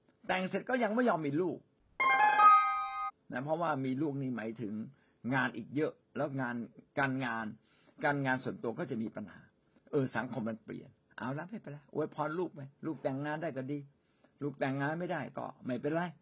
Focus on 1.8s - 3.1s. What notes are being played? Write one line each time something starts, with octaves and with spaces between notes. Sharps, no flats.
C6
G5
G#5
G5
D#6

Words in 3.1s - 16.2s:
นะเพราะว่ามีลูกนี่หมายถึงงานอีกเยอะ แล้วงานการงานการงานส่วนตัวก็จะมีปัญหาเออสังคมมันเปลี่ยน เอาละไม่เป็นไรอวยพรลูกไปลูกแต่งงานได้ก็ดีลูกแต่งงานไม่ได้ก็ไม่เป็นไร